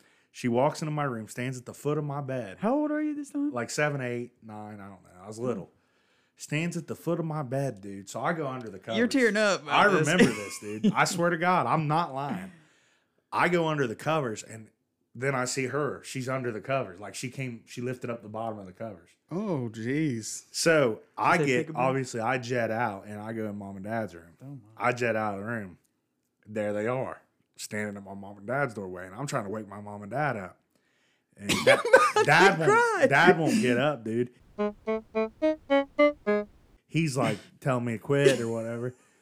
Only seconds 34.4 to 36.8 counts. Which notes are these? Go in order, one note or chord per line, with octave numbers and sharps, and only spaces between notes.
G#3
A3
A3
D#4
C#4
D4
G#3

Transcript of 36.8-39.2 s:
He's like telling me to quit or whatever.